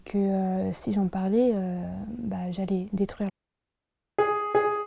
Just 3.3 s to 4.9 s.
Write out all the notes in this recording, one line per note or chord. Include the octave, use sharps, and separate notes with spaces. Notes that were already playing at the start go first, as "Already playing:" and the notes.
G#4
G#4